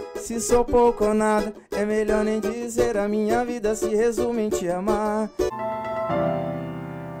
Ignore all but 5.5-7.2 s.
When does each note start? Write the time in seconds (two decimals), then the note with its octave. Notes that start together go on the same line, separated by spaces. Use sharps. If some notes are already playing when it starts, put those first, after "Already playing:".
Already playing: B2 A3 A5 C6
5.59 E5
5.72 E5
5.84 E5
5.96 E5
6.09 E2 C3 G3 D5 F5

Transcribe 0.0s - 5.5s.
Se sou pouco ou nada, é melhor nem dizer. A minha vida se resume em te amar.